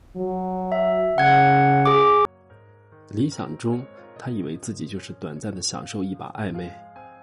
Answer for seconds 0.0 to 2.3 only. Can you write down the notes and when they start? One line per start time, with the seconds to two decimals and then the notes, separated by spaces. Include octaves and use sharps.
0.16 F#3
0.72 E5
1.18 C#3 F#5 G#6
1.86 G#4 D6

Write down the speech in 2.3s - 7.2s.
理想中，他以为自己就是短暂的享受一把暧昧，